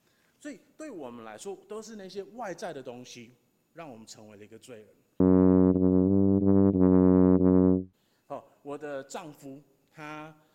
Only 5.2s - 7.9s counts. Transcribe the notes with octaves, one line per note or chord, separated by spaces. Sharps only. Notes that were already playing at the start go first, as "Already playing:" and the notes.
Already playing: F#2
F#2
G2
G2
F#2
F#2